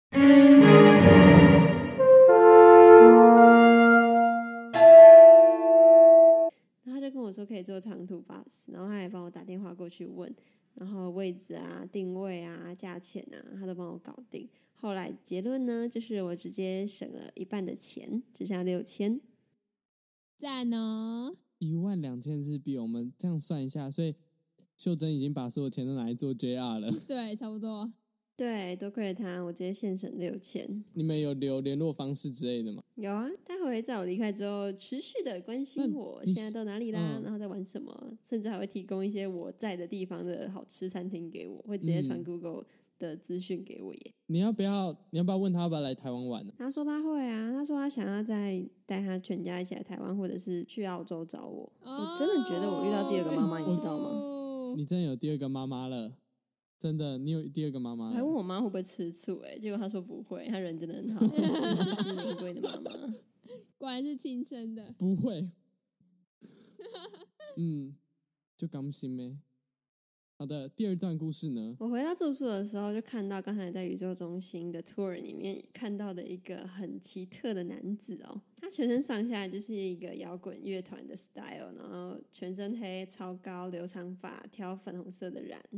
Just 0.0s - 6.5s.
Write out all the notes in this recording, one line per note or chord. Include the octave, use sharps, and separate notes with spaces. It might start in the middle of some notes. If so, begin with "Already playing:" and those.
C#4 D4
D#3 G#3 D4 G#4 A#4
E2 G2 C#3 F#3 D4 A#4
C5
F4 A4
A#3
F5
A3 E4 F4 A5